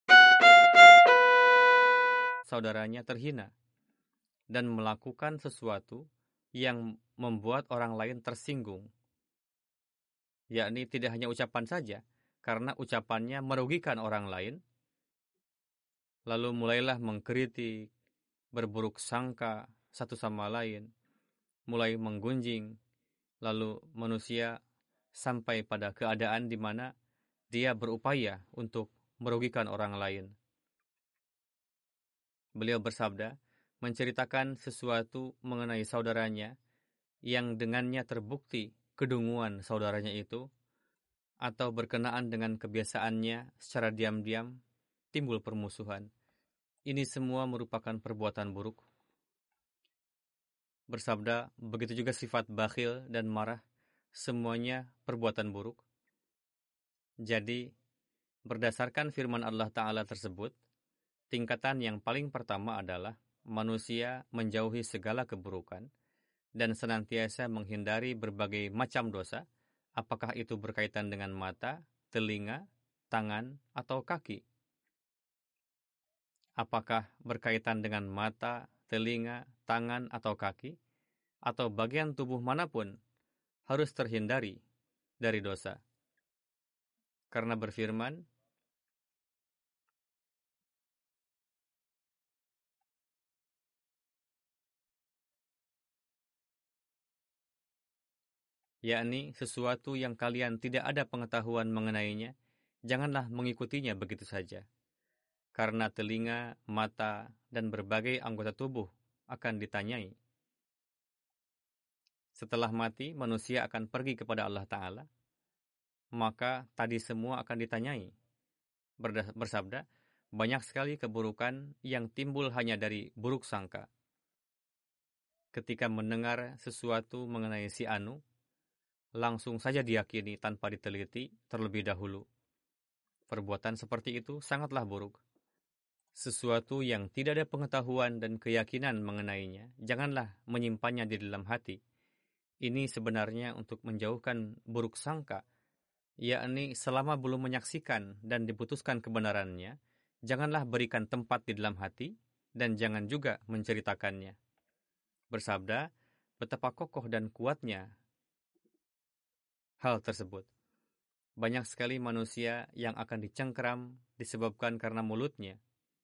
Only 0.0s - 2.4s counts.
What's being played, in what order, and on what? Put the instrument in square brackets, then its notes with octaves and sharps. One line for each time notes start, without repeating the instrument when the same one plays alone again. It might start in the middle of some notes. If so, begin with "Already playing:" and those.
[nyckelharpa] F#5
F5
F5
B4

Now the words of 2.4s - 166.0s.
saudaranya terhina dan melakukan sesuatu yang membuat orang lain tersinggung. Yakni tidak hanya ucapan saja, karena ucapannya merugikan orang lain, lalu mulailah mengkritik, berburuk sangka satu sama lain, mulai menggunjing, lalu manusia sampai pada keadaan di mana dia berupaya untuk merugikan orang lain. Beliau bersabda, menceritakan sesuatu mengenai saudaranya yang dengannya terbukti kedunguan saudaranya itu, atau berkenaan dengan kebiasaannya secara diam-diam timbul permusuhan. Ini semua merupakan perbuatan buruk. Bersabda, begitu juga sifat bakhil dan marah, semuanya perbuatan buruk. Jadi, berdasarkan firman Allah Ta'ala tersebut, tingkatan yang paling pertama adalah manusia menjauhi segala keburukan dan senantiasa menghindari berbagai macam dosa, apakah itu berkaitan dengan mata, telinga, tangan, atau kaki apakah berkaitan dengan mata, telinga, tangan, atau kaki, atau bagian tubuh mana pun, harus terhindari dari dosa. Karena berfirman, yakni sesuatu yang kalian tidak ada pengetahuan mengenainya, janganlah mengikutinya begitu saja karena telinga, mata, dan berbagai anggota tubuh akan ditanyai. Setelah mati, manusia akan pergi kepada Allah Ta'ala, maka tadi semua akan ditanyai. Bersabda, banyak sekali keburukan yang timbul hanya dari buruk sangka. Ketika mendengar sesuatu mengenai si Anu, langsung saja diyakini tanpa diteliti terlebih dahulu. Perbuatan seperti itu sangatlah buruk sesuatu yang tidak ada pengetahuan dan keyakinan mengenainya, janganlah menyimpannya di dalam hati. Ini sebenarnya untuk menjauhkan buruk sangka, yakni selama belum menyaksikan dan diputuskan kebenarannya, janganlah berikan tempat di dalam hati dan jangan juga menceritakannya. Bersabda, betapa kokoh dan kuatnya hal tersebut. Banyak sekali manusia yang akan dicengkram disebabkan karena mulutnya,